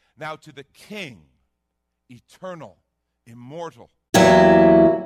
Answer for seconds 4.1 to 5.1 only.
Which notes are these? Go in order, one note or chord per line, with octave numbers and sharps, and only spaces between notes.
E2 F#3 A#3 E4 G4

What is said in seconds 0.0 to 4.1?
Now to the King, eternal, immortal,